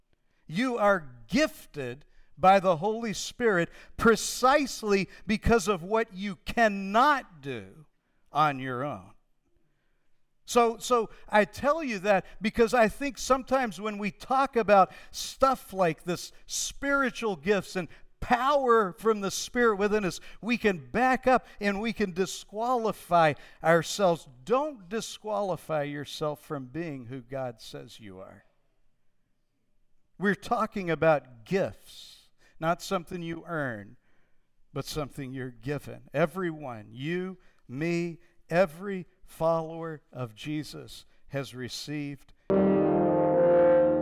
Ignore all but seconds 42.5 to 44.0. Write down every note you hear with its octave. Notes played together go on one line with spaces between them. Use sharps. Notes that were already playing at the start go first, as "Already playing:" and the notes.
Already playing: F2 D#3 G3
F3
D#2 D#3 F3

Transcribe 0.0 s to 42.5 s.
You are gifted by the Holy Spirit precisely because of what you cannot do on your own. So, so I tell you that because I think sometimes when we talk about stuff like this, spiritual gifts and power from the Spirit within us, we can back up and we can disqualify ourselves. Don't disqualify yourself from being who God says you are. We're talking about gifts, not something you earn, but something you're given. Everyone, you, me, every follower of Jesus has received